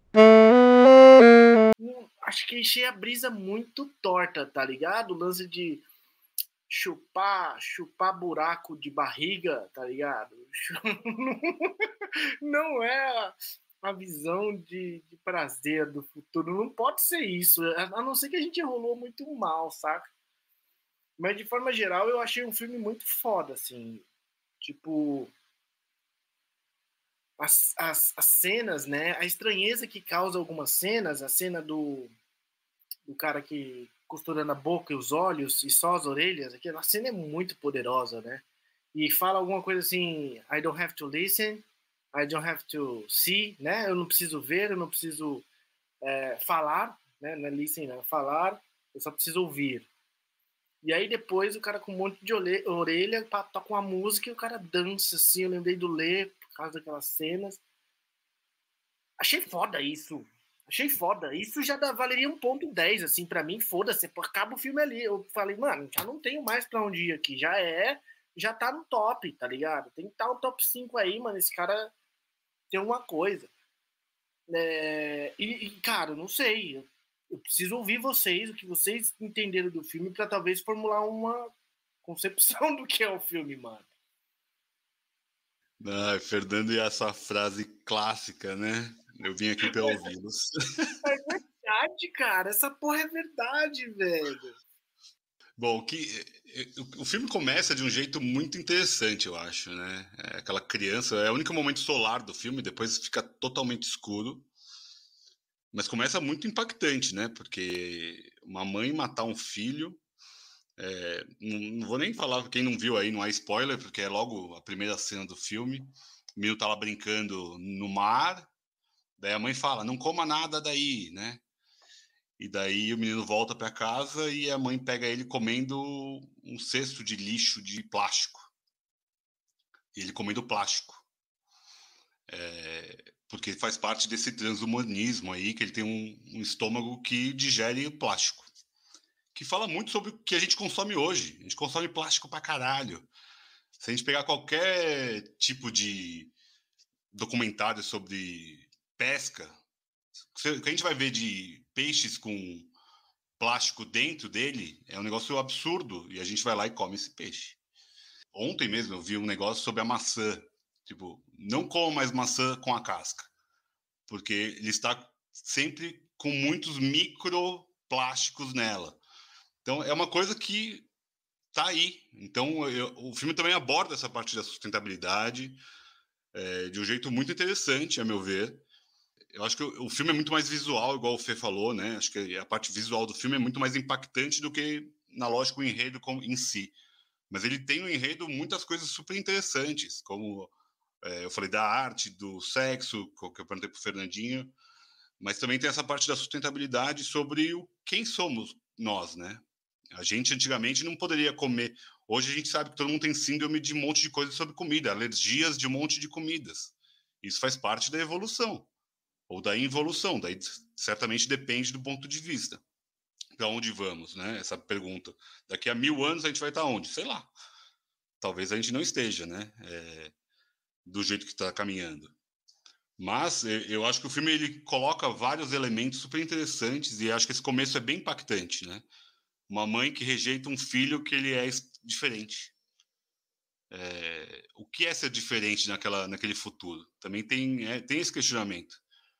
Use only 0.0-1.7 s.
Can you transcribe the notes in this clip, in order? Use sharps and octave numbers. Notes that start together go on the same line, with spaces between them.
A3
B3
C4
A#3
A3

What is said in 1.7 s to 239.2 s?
Acho que enchei a brisa muito torta, tá ligado? O lance de chupar, chupar buraco de barriga, tá ligado? Não é a visão de, de prazer do futuro. Não pode ser isso, a não ser que a gente rolou muito mal, saca? Mas de forma geral, eu achei um filme muito foda, assim. Tipo, as, as, as cenas, né? A estranheza que causa algumas cenas, a cena do, do cara que costurando a boca e os olhos e só as orelhas, aquela cena é muito poderosa, né? E fala alguma coisa assim, I don't have to listen, I don't have to see, né? Eu não preciso ver, eu não preciso é, falar, né? Não é listen, não é falar, eu só preciso ouvir. E aí depois o cara com um monte de orelha toca uma música e o cara dança, assim. Eu lembrei do Lê por causa daquelas cenas. Achei foda isso. Achei foda. Isso já dá, valeria um ponto 10, assim, para mim, foda-se. Acaba o filme ali. Eu falei, mano, já não tenho mais pra onde ir aqui. Já é, já tá no top, tá ligado? Tem que estar tá top 5 aí, mano. Esse cara tem uma coisa. É, e, e, cara, não sei eu preciso ouvir vocês, o que vocês entenderam do filme, para talvez formular uma concepção do que é o filme, mano. Ai, Fernando, e essa frase clássica, né? Eu vim aqui para ouvi-los. É verdade, cara. Essa porra é verdade, velho. Bom, que, o filme começa de um jeito muito interessante, eu acho, né? É aquela criança, é o único momento solar do filme, depois fica totalmente escuro. Mas começa muito impactante, né? Porque uma mãe matar um filho. É, não, não, vou nem falar, quem não viu aí, não há spoiler, porque é logo a primeira cena do filme. O menino tá lá brincando no mar. Daí a mãe fala: Não coma nada daí, né? E daí o menino volta para casa e a mãe pega ele comendo um cesto de lixo de plástico. Ele comendo plástico. É, porque faz parte desse transhumanismo aí, que ele tem um, um, estômago que digere plástico. Que fala muito sobre o que a gente consome hoje. A gente consome plástico pra caralho. Se a gente pegar qualquer tipo de documentário sobre pesca, o que a gente vai ver de peixes com plástico dentro dele é um negócio absurdo e a gente vai lá e come esse peixe. Ontem mesmo eu vi um negócio sobre a maçã. Tipo, não coma mais maçã com a casca, porque ele está sempre com muitos microplásticos nela. Então, é uma coisa que está aí. Então, eu, o filme também aborda essa parte da sustentabilidade é, de um jeito muito interessante, a meu ver. Eu acho que o, o, filme é muito mais visual, igual o Fê falou, né? Acho que a parte visual do filme é muito mais impactante do que, na lógica, o enredo em si. Mas ele tem no enredo muitas coisas super interessantes, como é, eu falei da arte, do sexo, que eu perguntei para o Fernandinho, mas também tem essa parte da sustentabilidade sobre o quem somos nós, né? A gente antigamente não poderia comer. Hoje a gente sabe que todo mundo tem síndrome de um monte de coisas sobre comida, alergias de um monte de comidas. Isso faz parte da evolução ou da involução. Daí certamente depende do ponto de vista. Para onde vamos, né? Essa pergunta. Daqui a mil anos a gente vai estar onde? Sei lá. Talvez a gente não esteja, né? É, do jeito que está caminhando. Mas eu acho que o filme ele coloca vários elementos super interessantes e acho que esse começo é bem impactante, né? Uma mãe que rejeita um filho que ele é diferente. É, o que é ser diferente naquela, naquele futuro? Também tem, é, tem esse questionamento.